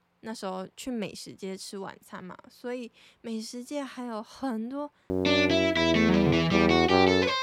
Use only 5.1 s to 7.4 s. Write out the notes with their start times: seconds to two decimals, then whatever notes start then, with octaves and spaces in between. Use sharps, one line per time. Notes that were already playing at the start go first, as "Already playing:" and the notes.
Already playing: F#2
5.26 D4
5.51 E4
5.76 E2 E4
5.95 A3
6.09 F#3
6.14 G3
6.26 D3
6.33 E3
6.51 E2 G3
6.70 F#4
6.89 F#2 G4
7.08 A4
7.22 B4
7.27 C5